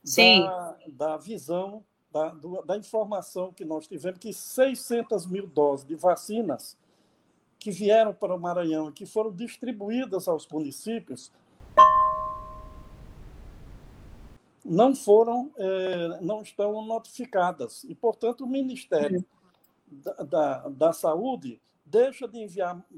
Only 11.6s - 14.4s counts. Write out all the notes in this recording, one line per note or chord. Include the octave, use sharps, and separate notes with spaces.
D#5 C6 C#6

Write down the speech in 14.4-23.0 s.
não foram, é, não estão notificadas. E, portanto, o Ministério da, da, da Saúde deixa de enviar